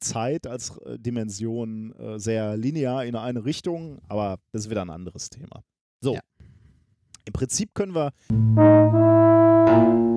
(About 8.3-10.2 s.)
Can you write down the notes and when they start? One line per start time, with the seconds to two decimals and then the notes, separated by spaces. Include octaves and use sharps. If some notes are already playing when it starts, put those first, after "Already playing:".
Already playing: A2
8.57 D#4
8.93 E4
9.67 A#2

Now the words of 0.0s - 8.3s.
Zeit als äh, Dimension äh, sehr linear in eine Richtung, aber das ist wieder ein anderes Thema. So. Ja. Im Prinzip können wir